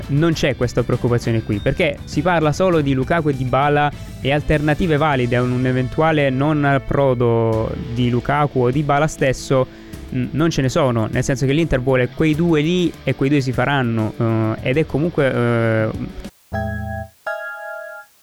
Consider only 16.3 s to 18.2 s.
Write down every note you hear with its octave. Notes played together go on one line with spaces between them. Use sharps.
E2 A2 G#3 E5 G5 G#6
D#5 E5 G#5 F6 G#6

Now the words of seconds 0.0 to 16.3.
non c'è questa preoccupazione qui, perché si parla solo di Lukaku e di Bala e alternative valide a un eventuale non approdo di Lukaku o di Bala stesso non ce ne sono, nel senso che l'Inter vuole quei due lì e quei due si faranno uh, ed è comunque uh,